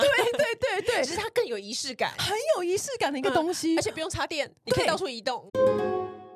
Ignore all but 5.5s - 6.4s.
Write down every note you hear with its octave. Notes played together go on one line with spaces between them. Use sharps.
C5
G#4
F#4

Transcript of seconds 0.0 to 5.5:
对对对对，只是它更有仪式感，很有仪式感的一个东西，而且不用插电，你可以到处移动。